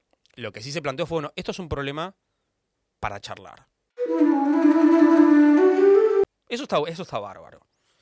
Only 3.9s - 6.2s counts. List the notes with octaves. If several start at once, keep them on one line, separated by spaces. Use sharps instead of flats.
B4
E4
D4
C#4
D4
E4
D4
E4
D4
E4
D4
E4
D4
F#4
G4
A4
G4